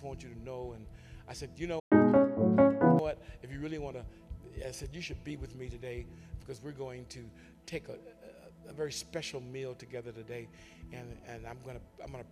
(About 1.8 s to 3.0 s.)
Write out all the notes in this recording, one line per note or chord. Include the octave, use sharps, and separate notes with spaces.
B2 G#3 D#4
C#4
A2 F#3
C#4
C#3 E3 B3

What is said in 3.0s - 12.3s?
what? If you really want to, I said, you should be with me today because we're going to take a, a, a very special meal together today, and, and I'm gonna I'm gonna